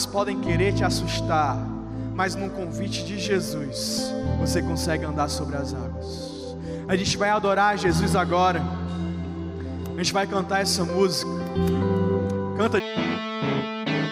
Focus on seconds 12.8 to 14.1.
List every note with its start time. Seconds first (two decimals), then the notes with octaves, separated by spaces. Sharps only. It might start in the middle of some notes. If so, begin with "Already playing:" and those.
Already playing: A3
12.97 F#2 E3 B3 E4
13.42 E2 C#3 G#3
13.86 D#3 G#3 A3 C#4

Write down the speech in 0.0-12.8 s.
podem querer te assustar, mas no convite de Jesus, você consegue andar sobre as águas. A gente vai adorar Jesus agora. A gente vai cantar essa música. Canta